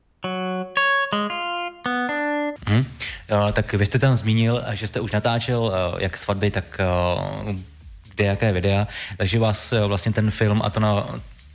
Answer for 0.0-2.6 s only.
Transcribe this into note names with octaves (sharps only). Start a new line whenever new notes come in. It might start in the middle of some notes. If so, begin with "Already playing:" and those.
F#3
C#5
G#3
F4
B3
D4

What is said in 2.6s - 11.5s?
Hmm. Uh, tak vy jste tam zmínil, že jste už natáčel uh, jak svatby, tak uh, kde jaké videa, takže vás vlastně ten film a to na